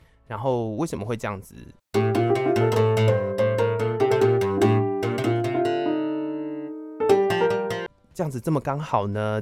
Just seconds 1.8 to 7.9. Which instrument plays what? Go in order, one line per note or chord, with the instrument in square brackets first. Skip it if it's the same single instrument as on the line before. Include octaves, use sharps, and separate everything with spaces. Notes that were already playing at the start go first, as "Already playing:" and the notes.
[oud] A2 [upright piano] G4
[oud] A#2 [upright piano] F4
[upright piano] G4
[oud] C3
[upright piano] F4
[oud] A#2 [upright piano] A4
[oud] A#2 [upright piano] A#4
[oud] A2 [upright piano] A4
[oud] A2
[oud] G2 [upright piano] C5
[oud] A2 [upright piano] C5
[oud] A2 [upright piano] A#4
[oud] A#2 [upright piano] A4
[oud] C3 [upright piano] G4
[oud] C3 [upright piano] A4
[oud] A#2 [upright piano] G4
[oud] G2
[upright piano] F4
[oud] A2 [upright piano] G4
[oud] A#2
C3
[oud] A#2 [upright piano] F4
[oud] C3
[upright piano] F4
[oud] D3
[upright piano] D#4
A4
[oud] G3 [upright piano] G4
[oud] F3
[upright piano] A#4
[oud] G3
F3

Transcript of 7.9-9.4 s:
这样子这么刚好呢？